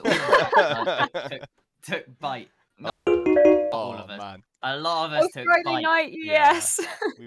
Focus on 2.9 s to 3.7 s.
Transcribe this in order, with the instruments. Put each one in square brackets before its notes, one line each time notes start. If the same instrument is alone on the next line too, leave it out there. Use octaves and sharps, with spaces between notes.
[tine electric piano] F4 G#4 [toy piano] B4
[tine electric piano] D#4 F#4
[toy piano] D5 F5
[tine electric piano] D#4 F#4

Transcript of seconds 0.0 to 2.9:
all of us took, took, took bite. Not